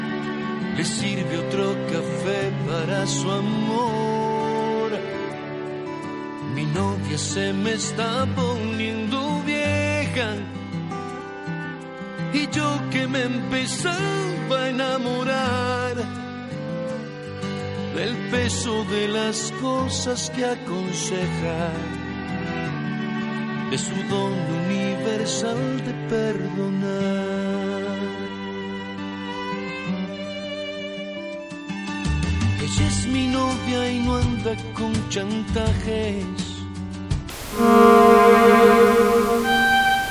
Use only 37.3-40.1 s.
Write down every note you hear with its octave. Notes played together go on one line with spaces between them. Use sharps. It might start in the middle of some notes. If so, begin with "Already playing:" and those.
G#3 A#3
G5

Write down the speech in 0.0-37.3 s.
le sirve otro café para su amor. Mi novia se me está poniendo vieja y yo que me empezaba a enamorar del peso de las cosas que aconseja, de su don universal de perdonar. Es mi novia y no anda con chantajes,